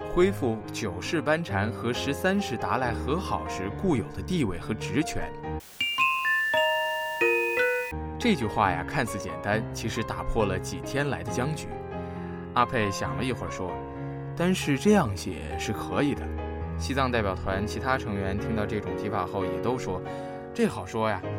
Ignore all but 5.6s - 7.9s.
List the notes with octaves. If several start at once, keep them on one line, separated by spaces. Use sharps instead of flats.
D7 F7
C6 D#7 E7
A6
D#5 A#5 F7
F4 A#4 D#7
B4 F#6 B6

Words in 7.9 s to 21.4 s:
这句话呀，看似简单，其实打破了几天来的僵局。阿佩想了一会儿说：“但是这样写是可以的。”西藏代表团其他成员听到这种提法后，也都说：“这好说呀，